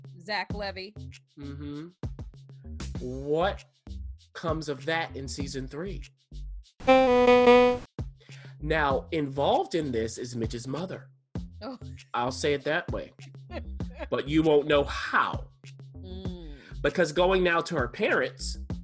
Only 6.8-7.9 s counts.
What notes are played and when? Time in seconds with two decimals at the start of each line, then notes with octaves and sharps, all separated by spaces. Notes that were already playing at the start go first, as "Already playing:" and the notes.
6.88 C4
7.07 B3
7.27 B3
7.46 B3